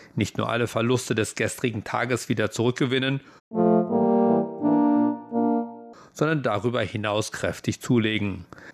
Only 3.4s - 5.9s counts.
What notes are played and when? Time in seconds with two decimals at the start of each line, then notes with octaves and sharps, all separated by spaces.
3.54 A#2 F3 A3
3.89 A2 E3 G3 A#3
4.26 A2 E3
4.61 A2 E3 A#3 D4
4.97 A#2
5.32 A#2 A#3 D4